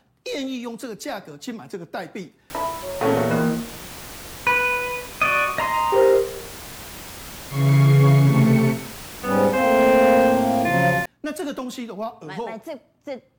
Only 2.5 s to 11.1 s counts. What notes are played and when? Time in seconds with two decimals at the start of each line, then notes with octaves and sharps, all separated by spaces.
2.55 E4
2.82 F#3
3.01 E2 A#2 F#3 A3 B3 C#4
3.17 F#4
3.30 D#3 E3 A#3 E4
4.47 B4
5.22 F#4 D5 D#5
5.58 D#5 A#5 C6
5.92 G4 A#4 C5
7.47 C#3 E3 C#6 C7
8.22 C3 A3 C#7
9.23 G#2 G3 B3 C#4
9.54 A2 A#3 C4 C5
10.65 C#3 F3 F#3 F4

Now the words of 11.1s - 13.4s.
那这个东西的话，买买这这